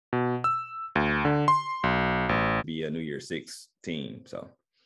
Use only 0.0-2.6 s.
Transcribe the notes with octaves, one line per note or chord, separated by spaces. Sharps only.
B2
E6
D2
D3
C6
B1
A1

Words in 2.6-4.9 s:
be a New Year Six team. So.